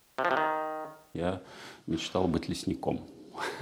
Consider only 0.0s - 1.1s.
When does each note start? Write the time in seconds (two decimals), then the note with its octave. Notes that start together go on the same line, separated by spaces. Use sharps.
0.18 C3
0.25 F3
0.31 C3
0.37 D#3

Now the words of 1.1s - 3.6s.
я мечтал быть лесником.